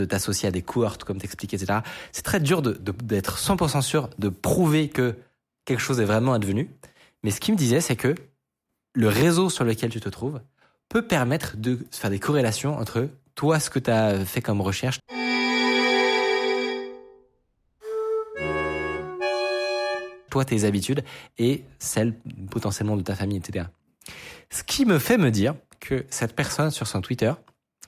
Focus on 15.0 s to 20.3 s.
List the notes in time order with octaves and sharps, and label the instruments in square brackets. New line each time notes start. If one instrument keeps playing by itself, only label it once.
[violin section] B3 G4 A4 G#6 A#6 D7
[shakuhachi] A4
[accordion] D#2 C#5 [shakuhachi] F#4
[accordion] D5 G#5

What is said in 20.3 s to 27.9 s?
toi, tes habitudes, et celles potentiellement de ta famille, etc. Ce qui me fait me dire que cette personne sur son Twitter,